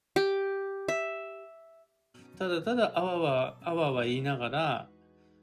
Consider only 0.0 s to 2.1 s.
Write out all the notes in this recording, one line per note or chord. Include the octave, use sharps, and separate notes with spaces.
G4
E5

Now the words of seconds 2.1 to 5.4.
ただただあわわ、あわわ言いながら、